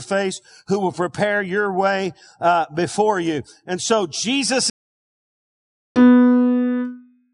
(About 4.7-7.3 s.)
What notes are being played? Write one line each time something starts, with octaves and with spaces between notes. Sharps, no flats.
B3